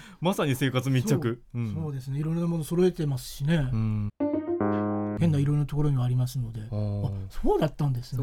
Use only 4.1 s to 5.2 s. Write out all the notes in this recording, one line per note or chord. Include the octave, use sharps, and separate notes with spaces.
D4
D#4
F4
G#2 G4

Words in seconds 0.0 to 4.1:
まさに生活密着。ん。そうですね。いろいろなもの揃えてますしね、うん。